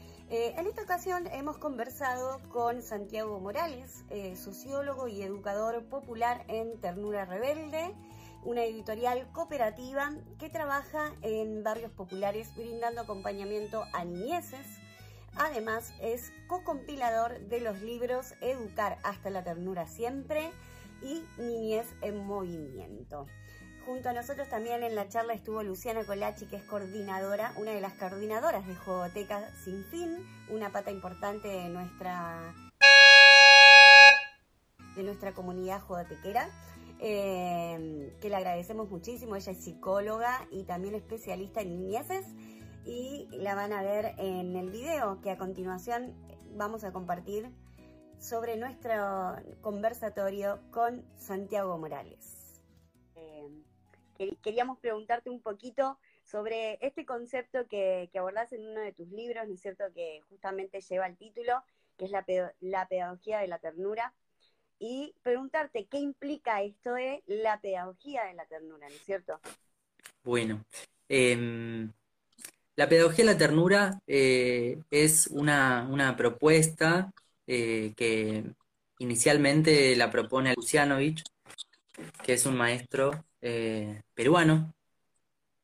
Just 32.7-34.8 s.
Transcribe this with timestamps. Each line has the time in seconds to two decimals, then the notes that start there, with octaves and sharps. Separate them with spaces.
32.82 C#5 G#5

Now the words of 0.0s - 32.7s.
Eh, en esta ocasión hemos conversado con Santiago Morales, eh, sociólogo y educador popular en Ternura Rebelde, una editorial cooperativa que trabaja en barrios populares brindando acompañamiento a niñeces. Además es co-compilador de los libros Educar hasta la ternura siempre y Niñez en movimiento. Junto a nosotros también en la charla estuvo Luciana Colachi, que es coordinadora, una de las coordinadoras de Jugoteca Sin Fin, una pata importante de nuestra,